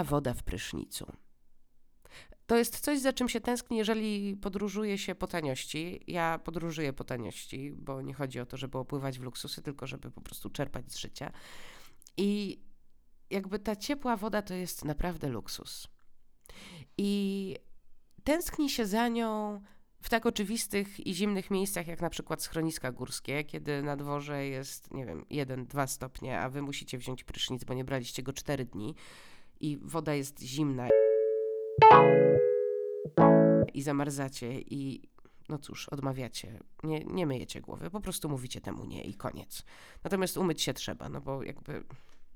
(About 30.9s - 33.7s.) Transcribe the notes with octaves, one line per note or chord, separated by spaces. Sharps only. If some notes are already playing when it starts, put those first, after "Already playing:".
Already playing: A4 C#5
A4
C#3 E3 A3 C#4 G#4 B4
E3 A3 C#4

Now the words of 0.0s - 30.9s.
woda w prysznicu. To jest coś, za czym się tęskni, jeżeli podróżuje się po taniości. Ja podróżuję po taniości, bo nie chodzi o to, żeby opływać w luksusy, tylko żeby po prostu czerpać z życia. I jakby ta ciepła woda to jest naprawdę luksus. I tęskni się za nią w tak oczywistych i zimnych miejscach, jak na przykład schroniska górskie, kiedy na dworze jest, nie wiem, 1-2 stopnie, a wy musicie wziąć prysznic, bo nie braliście go 4 dni i woda jest zimna